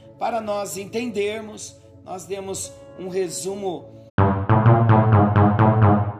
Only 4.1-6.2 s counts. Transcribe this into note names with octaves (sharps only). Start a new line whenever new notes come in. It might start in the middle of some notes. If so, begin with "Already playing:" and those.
G2
A2
A#2
A2
G#2
G#2
A2
G#2